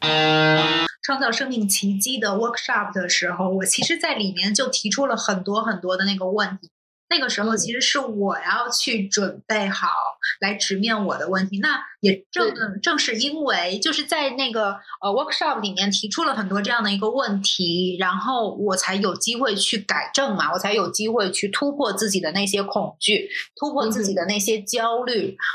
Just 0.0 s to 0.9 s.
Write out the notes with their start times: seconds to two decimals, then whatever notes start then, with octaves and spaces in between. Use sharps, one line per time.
0.03 D#3
0.57 E3